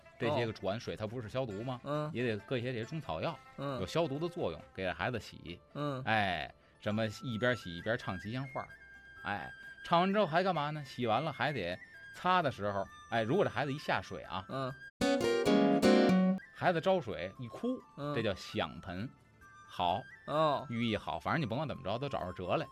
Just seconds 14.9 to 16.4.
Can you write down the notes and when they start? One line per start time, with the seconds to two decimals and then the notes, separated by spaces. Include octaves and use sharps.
15.01 B3 C#4
15.21 F4 G4 A#4
15.46 E3 G3 G#3 A#3 C#4
15.82 G#3 A#3 C4 D4 F4 F#4
16.09 F#3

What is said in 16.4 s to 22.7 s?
孩子招水一哭，嗯，这叫响盆，好，哦。寓意好，反正你甭管怎么着都找着辙来。